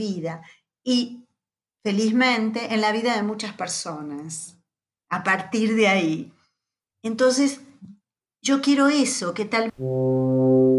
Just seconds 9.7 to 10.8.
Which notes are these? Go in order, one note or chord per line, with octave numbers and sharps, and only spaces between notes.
C3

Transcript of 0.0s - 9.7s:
vida y felizmente en la vida de muchas personas a partir de ahí. Entonces, yo quiero eso, que tal